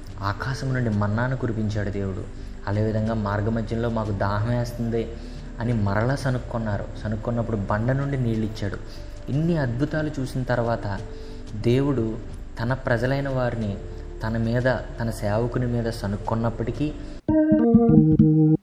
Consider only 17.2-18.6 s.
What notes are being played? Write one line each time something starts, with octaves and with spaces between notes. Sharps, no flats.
C#4 D#4
C#4
A#3
C4
D#3 G#3
A#3
A#3
D#3 G#3